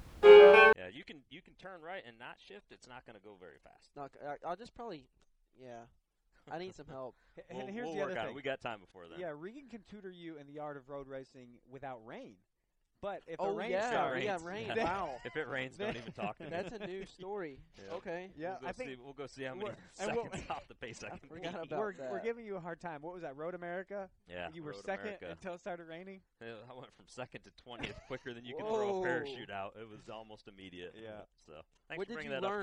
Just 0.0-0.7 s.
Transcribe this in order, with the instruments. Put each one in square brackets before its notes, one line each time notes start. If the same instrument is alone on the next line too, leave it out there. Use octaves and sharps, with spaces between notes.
[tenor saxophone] F3 [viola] G#4
[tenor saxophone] G3
A3